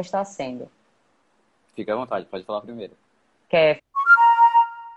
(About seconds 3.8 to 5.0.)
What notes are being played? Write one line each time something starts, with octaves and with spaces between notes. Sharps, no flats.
C#6
F6
A#5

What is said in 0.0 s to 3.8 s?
está sendo. Fica à vontade, pode falar primeiro. Quer